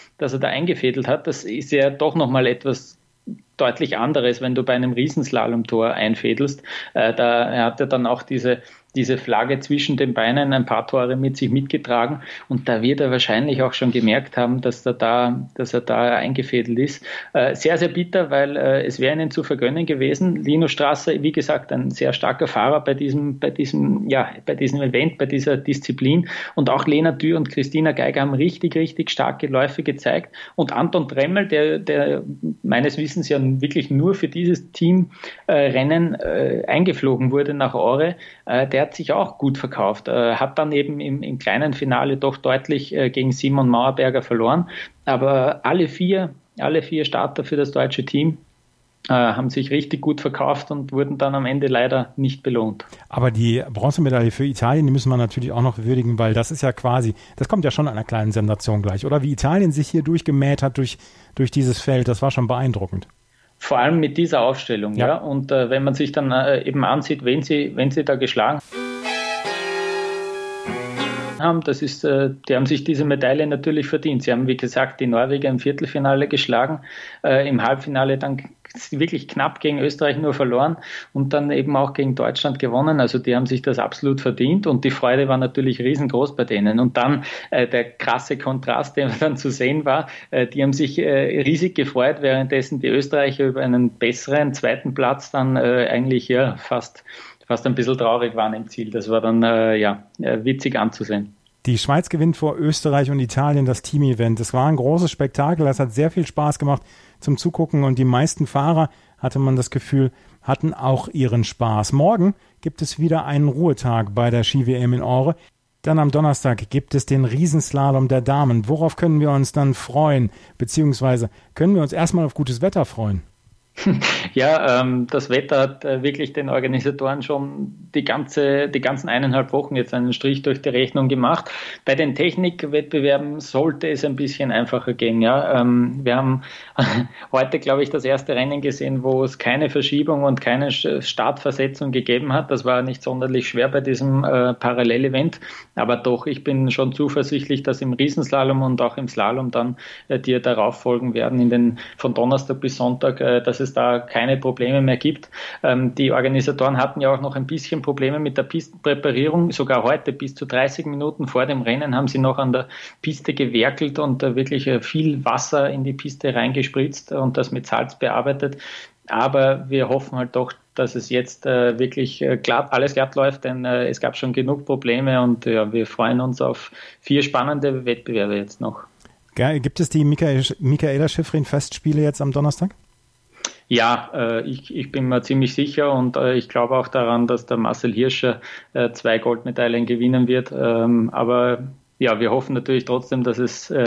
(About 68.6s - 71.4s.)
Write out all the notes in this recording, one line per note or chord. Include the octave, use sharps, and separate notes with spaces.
B3 G4
A4 E5 G5 G#5
F3 G3 G#5 A#5
G#5
B2
G#3 C4 C#4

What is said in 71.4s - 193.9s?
haben, das ist, äh, die haben sich diese Medaille natürlich verdient. Sie haben, wie gesagt, die Norweger im Viertelfinale geschlagen, äh, im Halbfinale dann wirklich knapp gegen Österreich nur verloren und dann eben auch gegen Deutschland gewonnen. Also die haben sich das absolut verdient und die Freude war natürlich riesengroß bei denen. Und dann äh, der krasse Kontrast, der dann zu sehen war, äh, die haben sich äh, riesig gefreut, währenddessen die Österreicher über einen besseren zweiten Platz dann äh, eigentlich ja fast fast ein bisschen traurig waren im Ziel. Das war dann äh, ja witzig anzusehen. Die Schweiz gewinnt vor Österreich und Italien das Team-Event. Es war ein großes Spektakel, es hat sehr viel Spaß gemacht zum Zugucken und die meisten Fahrer, hatte man das Gefühl, hatten auch ihren Spaß. Morgen gibt es wieder einen Ruhetag bei der Ski-WM in Ore. Dann am Donnerstag gibt es den Riesenslalom der Damen. Worauf können wir uns dann freuen? Beziehungsweise können wir uns erstmal auf gutes Wetter freuen? Ja, ähm, das Wetter hat äh, wirklich den Organisatoren schon die, ganze, die ganzen eineinhalb Wochen jetzt einen Strich durch die Rechnung gemacht. Bei den Technikwettbewerben sollte es ein bisschen einfacher gehen. Ja. Ähm, wir haben heute, glaube ich, das erste Rennen gesehen, wo es keine Verschiebung und keine Startversetzung gegeben hat. Das war nicht sonderlich schwer bei diesem äh, Parallelevent. Aber doch, ich bin schon zuversichtlich, dass im Riesenslalom und auch im Slalom dann, äh, die darauf folgen werden, in den, von Donnerstag bis Sonntag, äh, dass es da keine Probleme mehr gibt. Ähm, die Organisatoren hatten ja auch noch ein bisschen Probleme mit der Pistenpräparierung. Sogar heute bis zu 30 Minuten vor dem Rennen haben sie noch an der Piste gewerkelt und äh, wirklich äh, viel Wasser in die Piste reingespritzt und das mit Salz bearbeitet. Aber wir hoffen halt doch, dass es jetzt äh, wirklich äh, glatt, alles glatt läuft, denn äh, es gab schon genug Probleme und ja, wir freuen uns auf vier spannende Wettbewerbe jetzt noch. Gibt es die Michaela Schiffrin-Festspiele jetzt am Donnerstag? Ja, äh, ich, ich bin mir ziemlich sicher und äh, ich glaube auch daran, dass der Marcel Hirscher äh, zwei Goldmedaillen gewinnen wird. Ähm, aber ja, wir hoffen natürlich trotzdem, dass es